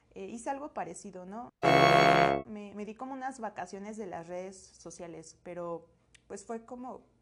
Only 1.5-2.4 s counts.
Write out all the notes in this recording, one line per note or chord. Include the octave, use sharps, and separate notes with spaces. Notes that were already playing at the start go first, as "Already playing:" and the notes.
C#2 C#3 E3 F#4 E5 F5 C#6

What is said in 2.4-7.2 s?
Me, di como unas vacaciones de las redes sociales, pero pues fue como